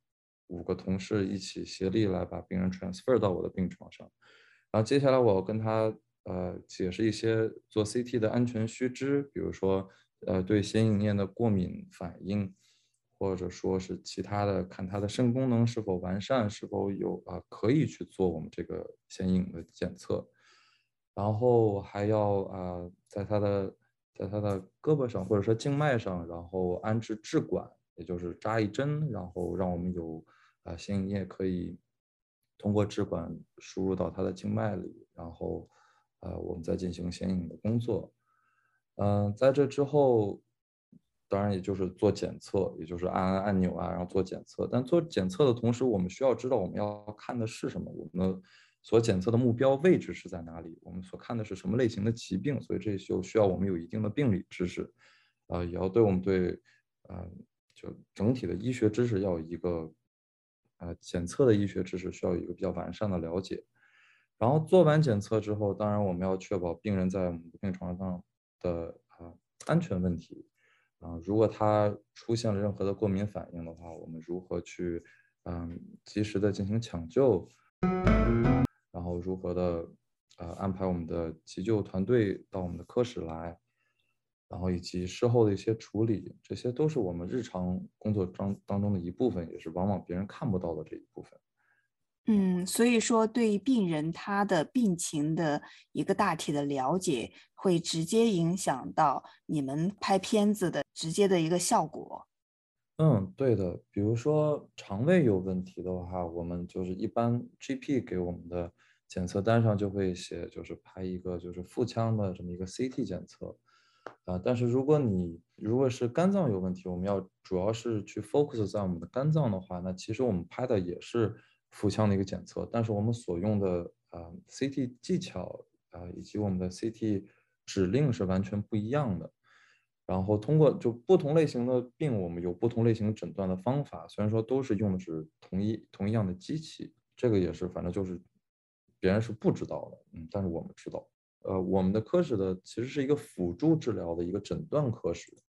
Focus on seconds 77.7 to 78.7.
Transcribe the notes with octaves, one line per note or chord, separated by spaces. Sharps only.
F#3
G#1 C3 A3
A#2
F1 C3 B3 C4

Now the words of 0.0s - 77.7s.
五个同事一起协力来把病人 transfer 到我的病床上。然后接下来我要跟他。呃，解释一些做 CT 的安全须知，比如说，呃，对显影液的过敏反应，或者说是其他的，看他的肾功能是否完善，是否有啊可以去做我们这个显影的检测，然后还要啊，在他的在他的胳膊上或者说静脉上，然后安置置管，也就是扎一针，然后让我们有啊显影液可以通过置管输入到他的静脉里，然后。呃，我们再进行显影的工作，嗯，在这之后，当然也就是做检测，也就是按按按钮啊，然后做检测。但做检测的同时，我们需要知道我们要看的是什么，我们的所检测的目标位置是在哪里，我们所看的是什么类型的疾病，所以这就需要我们有一定的病理知识，啊，也要对我们对，呃，就整体的医学知识要有一个，呃，检测的医学知识需要有一个比较完善的了解。然后做完检测之后，当然我们要确保病人在我们病床上的啊安全问题啊，如果他出现了任何的过敏反应的话，我们如何去嗯及时的进行抢救，